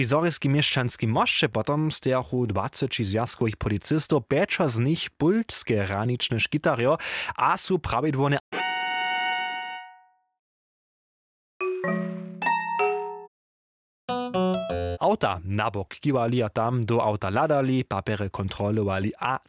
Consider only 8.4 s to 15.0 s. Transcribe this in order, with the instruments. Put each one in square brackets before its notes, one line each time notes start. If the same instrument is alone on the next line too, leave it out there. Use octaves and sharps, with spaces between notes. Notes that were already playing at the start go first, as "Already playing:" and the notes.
[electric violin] F#5 A#5
[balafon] F#4
F3 G#3
[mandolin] A5 A#5
[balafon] G#4 F#5
[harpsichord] B3
F#3
E5
F2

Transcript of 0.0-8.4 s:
zoreskej mieszczanskim moście potom stojachu 20 związkowych policystów, becza z nich bultskie raniczne szkitario, a su prawidłowne